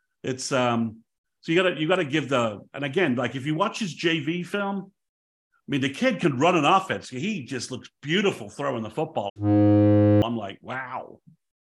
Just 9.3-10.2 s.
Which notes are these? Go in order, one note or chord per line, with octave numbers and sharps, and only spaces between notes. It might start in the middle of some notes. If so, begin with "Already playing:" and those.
G#2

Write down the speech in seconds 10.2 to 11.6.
I'm like, wow.